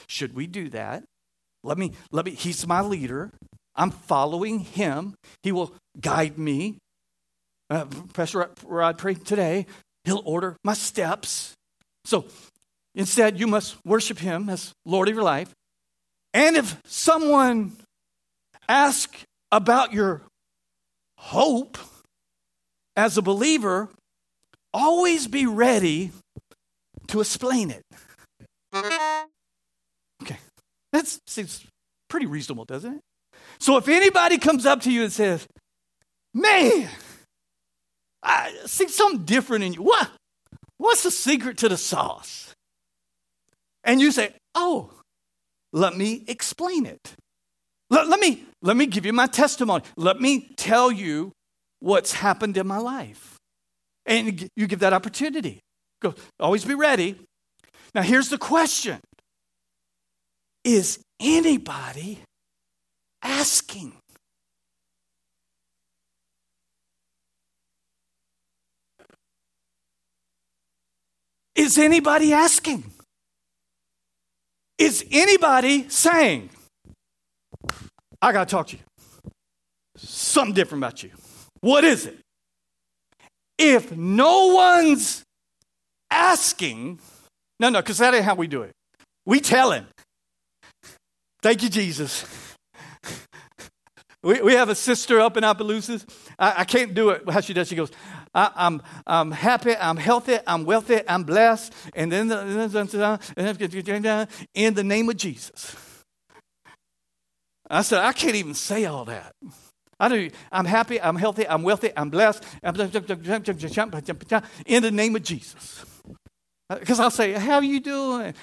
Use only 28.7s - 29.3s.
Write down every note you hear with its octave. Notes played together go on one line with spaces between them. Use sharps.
G3
G#3
E4
D#4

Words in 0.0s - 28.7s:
Should we do that? Let me, let me, He's my leader. I'm following Him. He will guide me. Uh, Pastor Rod prayed today. He'll order my steps. So instead, you must worship Him as Lord of your life. And if someone asks about your hope as a believer, always be ready to explain it.